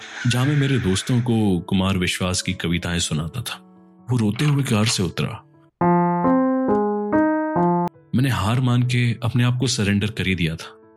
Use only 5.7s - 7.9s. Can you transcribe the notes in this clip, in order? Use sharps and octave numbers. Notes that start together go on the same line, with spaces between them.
F3
C4
G#3
D#4
F3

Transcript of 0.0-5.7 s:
जहाँ मैं मेरे दोस्तों को कुमार विश्वास की कविताएँ सुनाता था। वो रोते हुए कार से उतरा।